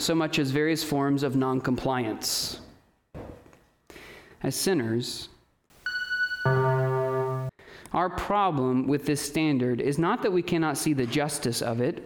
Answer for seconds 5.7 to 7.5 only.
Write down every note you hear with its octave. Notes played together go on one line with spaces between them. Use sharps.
F#6
C3